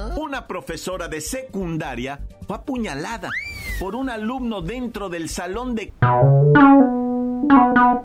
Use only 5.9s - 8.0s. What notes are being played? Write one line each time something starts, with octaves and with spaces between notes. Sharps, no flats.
B2
C#3
D3
D4
C#4
B3
D4
C#4
B3
B3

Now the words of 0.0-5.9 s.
Una profesora de secundaria fue apuñalada por un alumno dentro del salón de